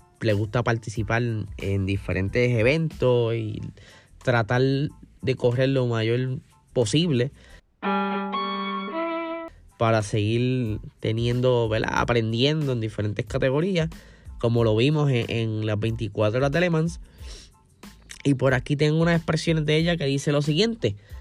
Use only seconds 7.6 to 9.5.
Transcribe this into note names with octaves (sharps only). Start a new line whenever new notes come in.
G3 G#5
G3 C#6
E4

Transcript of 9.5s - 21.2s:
para seguir teniendo, ¿verdad? aprendiendo en diferentes categorías, como lo vimos en, las 24 horas de Le Mans y por aquí tengo unas expresiones de ella que dice lo siguiente.